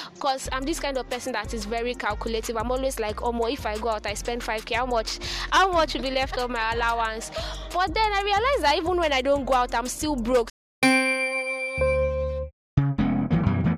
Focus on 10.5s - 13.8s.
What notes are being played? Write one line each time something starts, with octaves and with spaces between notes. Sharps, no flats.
C4 D7
D2 C5
C#3
F1 G#3 B3 C#4
G#1 E3 F#3 A#3
F#2 B2 E3 G3
F2 E3 A3 B3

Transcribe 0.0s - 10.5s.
Because i'm this kind of person that is very calculative. I'm always like oh if i go out i spend 5k how much how much will be left of my allowance? But then i realized that even when i don't go out i'm still broke.